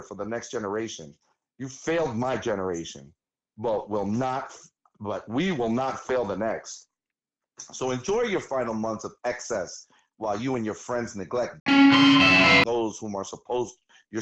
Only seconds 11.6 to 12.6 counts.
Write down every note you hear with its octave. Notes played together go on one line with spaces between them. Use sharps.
C#4
D3 C6
F#2 E5
F4 B4